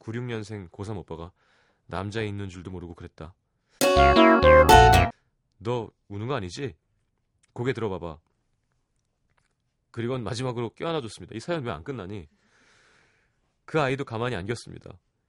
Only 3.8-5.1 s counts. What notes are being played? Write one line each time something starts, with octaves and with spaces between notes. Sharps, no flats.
C#4 F#4
C#2 F5
A#3 E4
D#2 C5
F1 A#1 F4 F#4 A4 F#5
F2 E3 A#3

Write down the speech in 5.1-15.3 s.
너 우는 거 아니지? 고개 들어봐봐. 그리고는 마지막으로 껴안아줬습니다. 이 사연 왜안 끝나니? 그 아이도 가만히 안겼습니다.